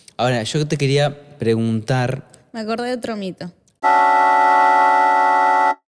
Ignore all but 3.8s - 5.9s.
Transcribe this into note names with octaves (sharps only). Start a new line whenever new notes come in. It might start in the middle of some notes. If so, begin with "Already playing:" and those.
C#4 D4 F#4 E5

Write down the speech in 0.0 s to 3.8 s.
ahora yo te quería preguntar, Me acordé de otro mito.